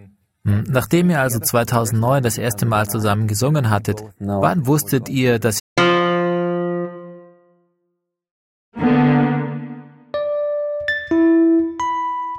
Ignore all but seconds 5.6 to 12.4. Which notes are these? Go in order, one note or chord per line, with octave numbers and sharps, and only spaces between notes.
F3
D3 A#3 B3
D5
A6
E4
B5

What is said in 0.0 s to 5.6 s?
Hm, nachdem ihr also 2009 das erste Mal zusammen gesungen hattet, wann wusstet ihr, dass